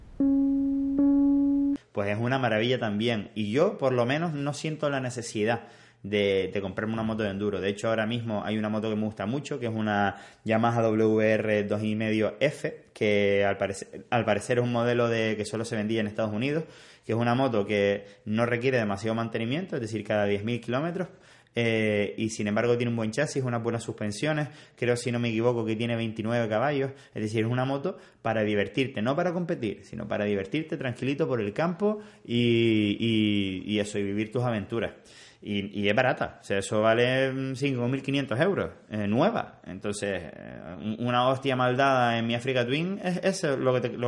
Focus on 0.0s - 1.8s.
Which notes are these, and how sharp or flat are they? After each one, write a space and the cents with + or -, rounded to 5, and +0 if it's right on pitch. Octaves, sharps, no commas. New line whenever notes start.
C#4 -15
C#4 +20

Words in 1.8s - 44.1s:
pues es una maravilla también. Y yo, por lo menos, no siento la necesidad de, comprarme una moto de enduro. De hecho, ahora mismo hay una moto que me gusta mucho, que es una Yamaha WR 2.5F, que al parecer, al parecer es un modelo de que solo se vendía en Estados Unidos, que es una moto que no requiere demasiado mantenimiento, es decir, cada 10.000 kilómetros. Eh, y sin embargo tiene un buen chasis, unas buenas suspensiones, creo si no me equivoco que tiene 29 caballos, es decir, es una moto para divertirte, no para competir, sino para divertirte tranquilito por el campo y, y eso, y vivir tus aventuras. Y, y, es barata, o sea, eso vale 5.500 euros, eh, nueva. Entonces, eh, una hostia maldada en mi Africa Twin es eso lo que te, lo